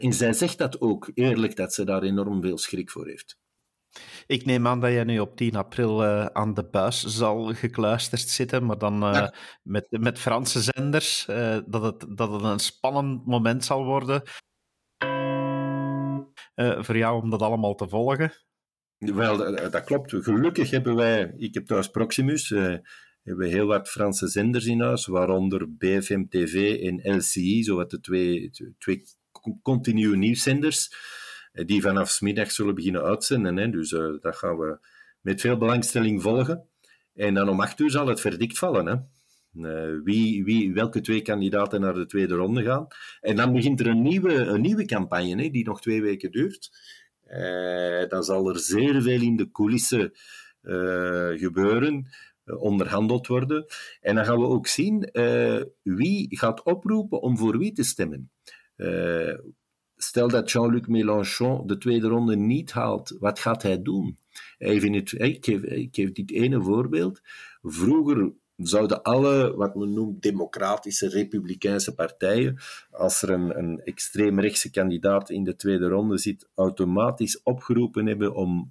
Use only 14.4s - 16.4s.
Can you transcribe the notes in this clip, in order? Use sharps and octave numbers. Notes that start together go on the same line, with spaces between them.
C#3 E4 C5 B5 G6